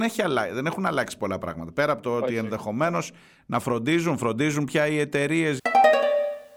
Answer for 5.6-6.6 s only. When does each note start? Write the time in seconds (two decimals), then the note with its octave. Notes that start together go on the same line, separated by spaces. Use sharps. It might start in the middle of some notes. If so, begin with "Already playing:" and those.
5.65 E5
5.75 G5
5.84 D#5
5.93 C#5
6.02 D5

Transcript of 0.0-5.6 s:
έχει αλλάξει, δεν έχουν αλλάξει πολλά πράγματα. Πέρα από το ότι ενδεχομένως να φροντίζουν, φροντίζουν πια οι εταιρείες